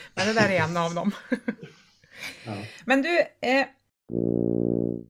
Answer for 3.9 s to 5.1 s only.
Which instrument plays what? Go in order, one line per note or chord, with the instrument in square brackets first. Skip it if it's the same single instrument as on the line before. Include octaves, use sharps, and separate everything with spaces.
[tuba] A#1